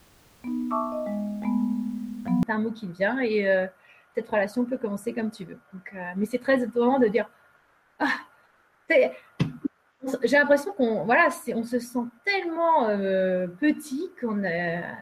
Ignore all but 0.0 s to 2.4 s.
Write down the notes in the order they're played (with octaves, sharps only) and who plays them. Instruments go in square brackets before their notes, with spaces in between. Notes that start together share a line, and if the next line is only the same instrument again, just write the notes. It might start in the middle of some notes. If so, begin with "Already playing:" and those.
[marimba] B3 D#4
E5 A5 C#6 D6 E6
D#5
G#3
G#3 A3 B3
F3 F#3 B3